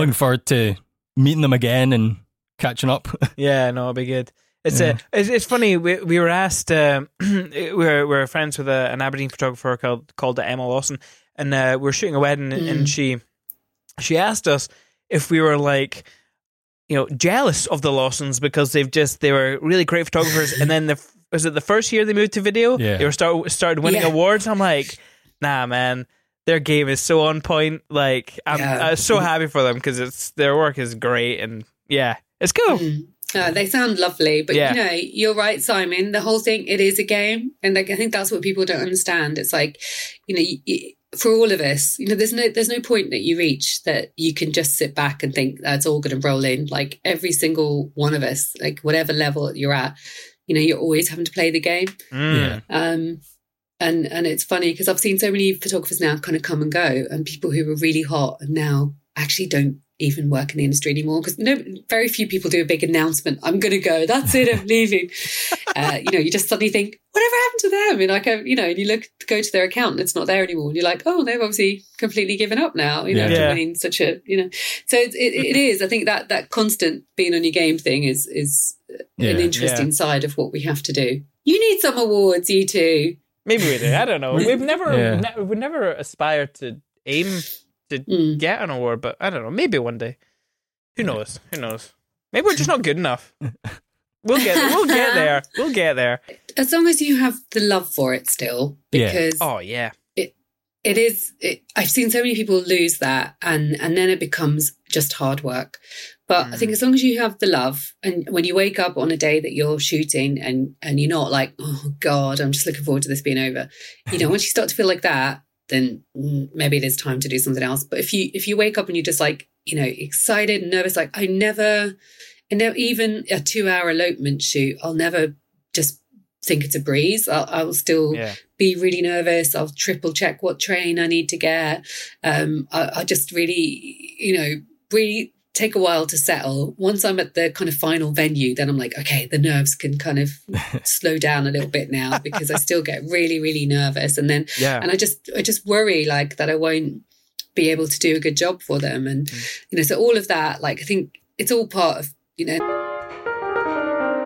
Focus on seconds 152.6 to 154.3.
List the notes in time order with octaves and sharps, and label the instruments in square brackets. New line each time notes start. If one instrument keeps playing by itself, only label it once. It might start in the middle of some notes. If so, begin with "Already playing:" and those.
Already playing: [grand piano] F4 G#4
D5
A#4
G4
G#4
A#4
D#4
D4
D4
C4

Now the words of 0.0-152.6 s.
looking forward to meeting them again and catching up. Yeah, no, it'll be good. It's Yeah. uh, it's, it's funny. We, we were asked. Um, we're we're friends with a, an Aberdeen photographer called called Emma Lawson, and uh, we are shooting a wedding, Mm. and she she asked us if we were like, you know, jealous of the Lawsons because they've just they were really great photographers, and then the was it the first year they moved to video, Yeah. they were start started winning Yeah. awards. I'm like, nah, man. Their game is so on point. Like I'm, Yeah. I'm so happy for them because it's their work is great and yeah, it's cool. Mm. Uh, they sound lovely, but Yeah. you know, you're right, Simon. The whole thing, it is a game, and like I think that's what people don't understand. It's like, you know, y y for all of us, you know, there's no there's no point that you reach that you can just sit back and think that's all going to roll in. Like every single one of us, like whatever level you're at, you know, you're always having to play the game. Mm. Yeah. Um, and and it's funny because I've seen so many photographers now kind of come and go, and people who were really hot and now actually don't even work in the industry anymore because no, very few people do a big announcement. I'm going to go. That's it. I'm leaving. uh, you know, you just suddenly think, whatever happened to them? And like, uh, you know, and you look go to their account and it's not there anymore. And you're like, oh, they've obviously completely given up now. You know, Yeah. after Yeah. such a, you know, so it, it, it is. I think that that constant being on your game thing is is Yeah. an interesting Yeah. side of what we have to do. You need some awards, you two. Maybe we do. I don't know. We've never, Yeah. ne- we've never aspired to aim to Mm. get an award, but I don't know. Maybe one day. Who knows? Who knows? Maybe we're just not good enough. We'll get. We'll get there. We'll get there. as long as you have the love for it still Yeah. because Oh yeah. it it is it, i've seen so many people lose that and and then it becomes just hard work. But I think as long as you have the love and when you wake up on a day that you're shooting and, and you're not like, oh God, I'm just looking forward to this being over. You know, once you start to feel like that, then mm, maybe it is time to do something else. But if you, if you wake up and you're just like, you know, excited and nervous, like I never, and now even a two hour elopement shoot, I'll never just think it's a breeze. I'll, I'll still Yeah. be really nervous. I'll triple check what train I need to get. Um, I, I just really, you know, really take a while to settle. Once I'm at the kind of final venue, then I'm like, okay, the nerves can kind of slow down a little bit now because I still get really, really nervous. And then, Yeah. and I just, I just worry like that I won't be able to do a good job for them. And, mm. you know, so all of that, like, I think it's all part of, you know,